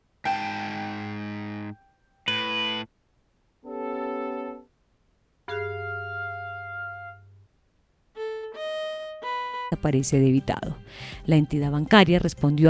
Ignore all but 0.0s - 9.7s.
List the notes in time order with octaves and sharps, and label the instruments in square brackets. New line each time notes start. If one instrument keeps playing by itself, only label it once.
[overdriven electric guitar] G#2 A5 [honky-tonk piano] G5
[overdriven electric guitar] A2 [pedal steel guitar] B4
[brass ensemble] B3 C#4 G4 A4
[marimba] G2 G#4 F#6 [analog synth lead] F5
[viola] A4
D#5
B4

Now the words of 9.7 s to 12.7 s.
aparece debitado. La entidad bancaria respondió